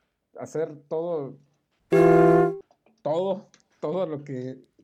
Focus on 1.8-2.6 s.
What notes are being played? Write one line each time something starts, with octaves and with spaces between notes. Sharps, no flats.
E3 F4 G4